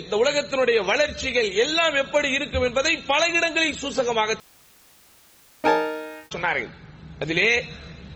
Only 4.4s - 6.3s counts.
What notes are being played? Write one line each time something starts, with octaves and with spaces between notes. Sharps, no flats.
D#4 A#4 G#5 A5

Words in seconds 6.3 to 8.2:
சொன்னார்கள். அதிலே